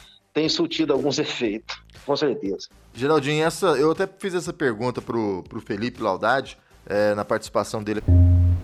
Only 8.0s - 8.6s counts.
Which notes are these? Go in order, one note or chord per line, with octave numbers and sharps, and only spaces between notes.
F2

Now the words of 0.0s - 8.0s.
Tem surtido alguns efeitos, com certeza. Geraldinho, essa, eu até fiz essa pergunta pro, pro Felipe Laudade, é, na participação dele